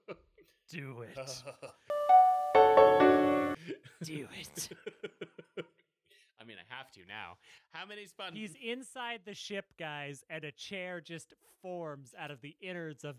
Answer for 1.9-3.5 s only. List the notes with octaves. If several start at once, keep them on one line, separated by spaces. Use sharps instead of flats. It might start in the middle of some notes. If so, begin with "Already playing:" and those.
Already playing: D5
F#5
A4 C#5 F#5
A4 C#5
D4 F#4 D5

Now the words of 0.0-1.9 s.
Do it.